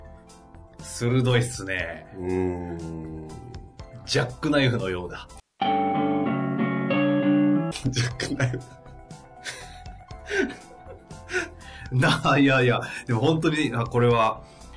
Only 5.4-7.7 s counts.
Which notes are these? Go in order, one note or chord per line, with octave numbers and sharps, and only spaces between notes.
G2 D3 A3 C#4 G5
G2 D3 A3 C#4
C#3 F#3 A3 C#4
C#3 F#3 A3 C#4
C#3 G3 D4 C#5
C#3 G3 D4
E3